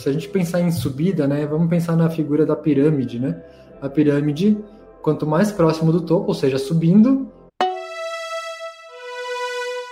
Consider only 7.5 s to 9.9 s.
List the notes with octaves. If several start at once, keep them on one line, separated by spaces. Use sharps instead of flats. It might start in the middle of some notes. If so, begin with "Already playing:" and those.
F#4 E5
B4